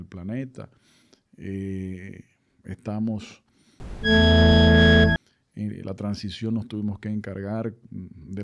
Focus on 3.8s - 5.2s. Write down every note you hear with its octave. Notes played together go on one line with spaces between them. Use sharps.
E2 A3 G#6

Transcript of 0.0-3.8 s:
el planeta. Eh, estamos